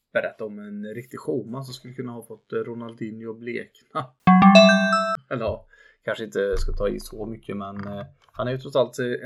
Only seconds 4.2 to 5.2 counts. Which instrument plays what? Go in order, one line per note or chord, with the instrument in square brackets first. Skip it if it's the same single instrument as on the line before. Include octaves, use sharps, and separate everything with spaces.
[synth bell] F#3
G3
E5
G6
E6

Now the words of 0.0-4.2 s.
berätta om en riktig showman som skulle kunna ha fått eh, Ronaldinho blekna.